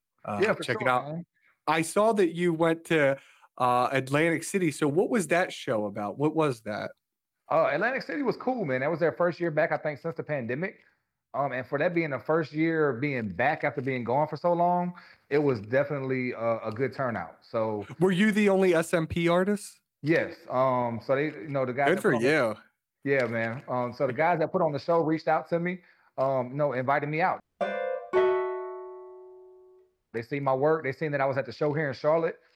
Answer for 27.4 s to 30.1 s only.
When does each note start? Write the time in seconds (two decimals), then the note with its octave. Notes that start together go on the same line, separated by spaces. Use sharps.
27.61 B4 C5 D5 F5
28.13 F#4 A4 D#5 E5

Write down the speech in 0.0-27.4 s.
Uh, yeah, check sure, it out. man. I saw that you went to uh, Atlantic City. So what was that show about? What was that? Uh, Atlantic City was cool, man. That was their first year back, I think, since the pandemic. Um, and for that being the first year being back after being gone for so long, it was definitely a, a good turnout. So Were you the only SMP artist? yes, um, so they, you know, the guys. Good for you. yeah, man. Um, so the guys that put on the show reached out to me, um, you know, invited me out.